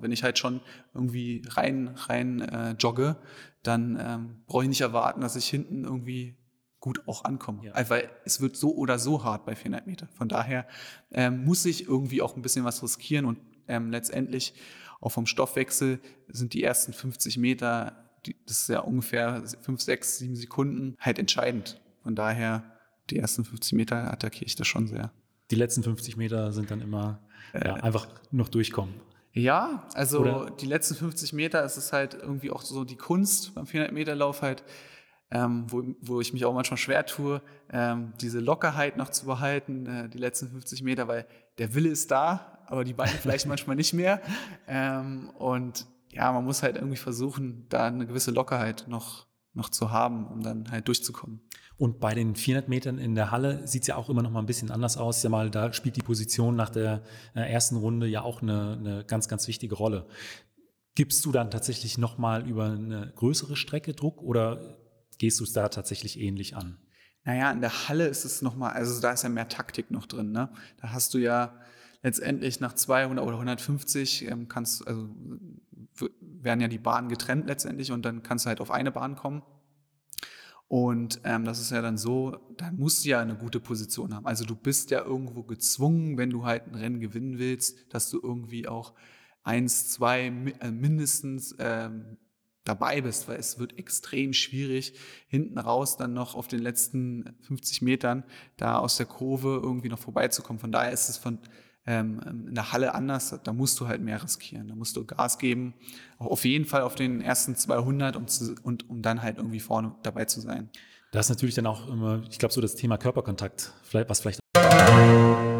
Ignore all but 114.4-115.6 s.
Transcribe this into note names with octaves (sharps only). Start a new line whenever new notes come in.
F3
E2
E3
F#2
A#2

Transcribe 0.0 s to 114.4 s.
Wenn ich halt schon irgendwie rein, rein äh, jogge, dann ähm, brauche ich nicht erwarten, dass ich hinten irgendwie gut auch ankommen. Ja. Weil es wird so oder so hart bei 400 Meter. Von daher ähm, muss ich irgendwie auch ein bisschen was riskieren und ähm, letztendlich auch vom Stoffwechsel sind die ersten 50 Meter, die, das ist ja ungefähr 5, 6, 7 Sekunden, halt entscheidend. Von daher, die ersten 50 Meter attackiere ich da schon sehr. Die letzten 50 Meter sind dann immer äh, ja, einfach noch durchkommen. Ja, also Oder? die letzten 50 Meter ist es halt irgendwie auch so die Kunst beim 400 Meter Lauf halt, ähm, wo, wo ich mich auch manchmal schwer tue, ähm, diese Lockerheit noch zu behalten, äh, die letzten 50 Meter, weil der Wille ist da, aber die Beine vielleicht manchmal nicht mehr. Ähm, und ja, man muss halt irgendwie versuchen, da eine gewisse Lockerheit noch noch zu haben, um dann halt durchzukommen. Und bei den 400 Metern in der Halle sieht's ja auch immer noch mal ein bisschen anders aus. Ja mal, da spielt die Position nach der äh, ersten Runde ja auch eine, eine ganz, ganz wichtige Rolle. Gibst du dann tatsächlich noch mal über eine größere Strecke Druck oder gehst du es da tatsächlich ähnlich an? Naja, in der Halle ist es nochmal, also da ist ja mehr Taktik noch drin, ne? Da hast du ja letztendlich nach 200 oder 150 ähm, kannst, also werden ja die Bahnen getrennt letztendlich und dann kannst du halt auf eine Bahn kommen. Und ähm, das ist ja dann so, dann musst du ja eine gute Position haben. Also du bist ja irgendwo gezwungen, wenn du halt ein Rennen gewinnen willst, dass du irgendwie auch eins, zwei äh, mindestens ähm, dabei bist, weil es wird extrem schwierig, hinten raus dann noch auf den letzten 50 Metern da aus der Kurve irgendwie noch vorbeizukommen. Von daher ist es von ähm, in der Halle anders, da musst du halt mehr riskieren, da musst du Gas geben, auch auf jeden Fall auf den ersten 200, um, zu, und, um dann halt irgendwie vorne dabei zu sein. Das ist natürlich dann auch immer, ich glaube so das Thema Körperkontakt, vielleicht, was vielleicht